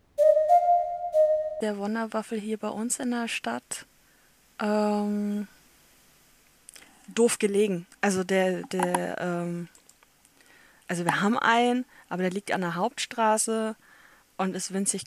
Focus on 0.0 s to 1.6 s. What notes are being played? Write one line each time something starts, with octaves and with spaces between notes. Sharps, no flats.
D5
D#5
F5
D#5